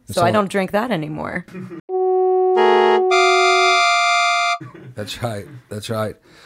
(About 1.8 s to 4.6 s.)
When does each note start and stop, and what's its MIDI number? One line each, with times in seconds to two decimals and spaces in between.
1.90 3.76 66
2.56 2.96 57
2.56 2.96 68
2.56 2.96 70
3.11 4.53 77
3.11 4.53 86
3.11 4.53 87